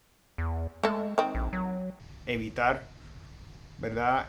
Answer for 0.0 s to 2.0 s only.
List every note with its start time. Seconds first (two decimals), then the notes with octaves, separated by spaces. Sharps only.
0.38 E2
0.83 G#3 A3 A4
1.18 D#3 C4
1.35 A#1
1.53 F#3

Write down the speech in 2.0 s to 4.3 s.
evitar ¿verdad?